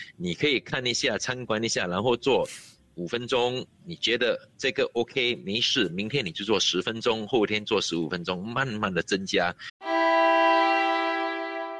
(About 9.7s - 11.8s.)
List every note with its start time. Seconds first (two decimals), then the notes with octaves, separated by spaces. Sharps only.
9.83 E4 G4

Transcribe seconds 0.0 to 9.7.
你可以看一下、参观一下，然后做五分钟。你觉得这个 OK 没事，明天你就做十分钟，后天做十五分钟，慢慢的增加。